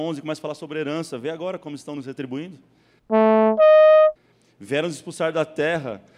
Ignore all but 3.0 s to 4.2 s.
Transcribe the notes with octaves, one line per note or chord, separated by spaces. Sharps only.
A3
D#5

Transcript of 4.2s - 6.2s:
Vieram nos expulsar da terra,